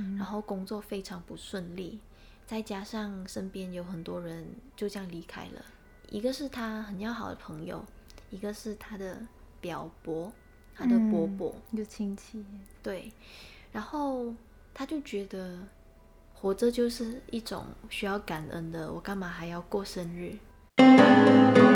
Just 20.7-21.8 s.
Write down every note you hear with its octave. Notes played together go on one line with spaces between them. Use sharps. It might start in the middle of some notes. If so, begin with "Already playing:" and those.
C4
A2 G#3 B3 D4
C4
A2 G#3 B3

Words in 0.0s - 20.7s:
然后工作非常不顺利，再加上身边有很多人就这样离开了，一个是他很要好的朋友，一个是他的表伯，他的伯伯，就亲戚，对，然后他就觉得活着就是一种需要感恩的，我干嘛还要过生日？